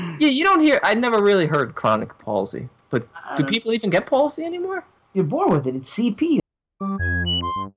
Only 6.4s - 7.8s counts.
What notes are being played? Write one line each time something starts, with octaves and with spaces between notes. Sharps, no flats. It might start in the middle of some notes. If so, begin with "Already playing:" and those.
G3 D6
F2 G#6
F#7
C6
G2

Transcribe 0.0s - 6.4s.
Yeah, you don't hear. I never really heard chronic palsy, but do uh, people even get palsy anymore? You're born with it. It's CP.